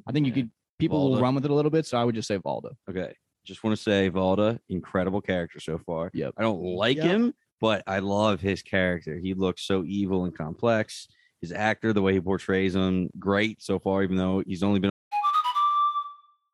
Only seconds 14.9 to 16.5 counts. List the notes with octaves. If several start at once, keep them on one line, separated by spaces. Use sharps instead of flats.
G#5
D6
D#6
B5
D6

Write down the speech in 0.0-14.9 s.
I think you could. People will run with it a little bit, so I would just say Valda. Okay. Just want to say Valda, incredible character so far. Yep. I don't like Yep. him, but I love his character. He looks so evil and complex. His actor, the way he portrays him, great so far, even though he's only been